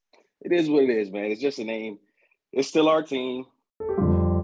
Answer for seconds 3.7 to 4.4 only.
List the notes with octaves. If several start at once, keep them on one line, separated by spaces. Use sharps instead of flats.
A4
G4
F2 D3 G3 F4